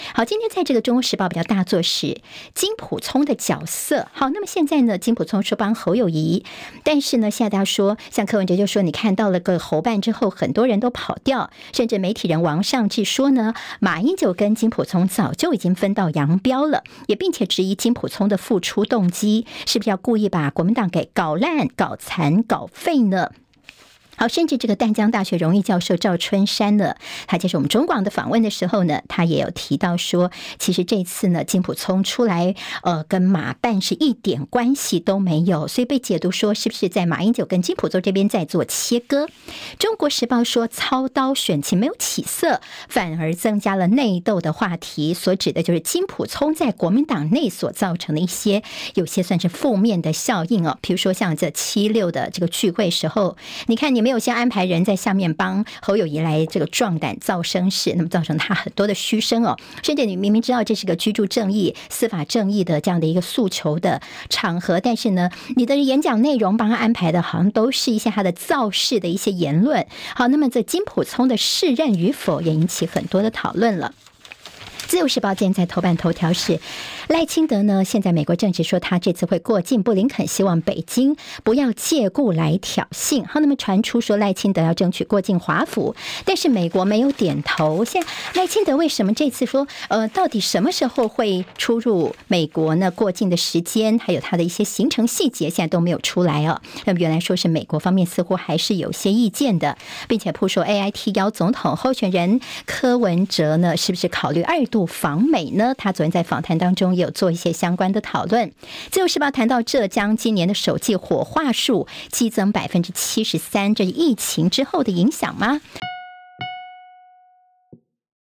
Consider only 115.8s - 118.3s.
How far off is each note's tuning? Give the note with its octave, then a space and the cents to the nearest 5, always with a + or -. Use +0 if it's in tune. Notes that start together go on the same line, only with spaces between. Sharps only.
F#5 -30
F#5 -20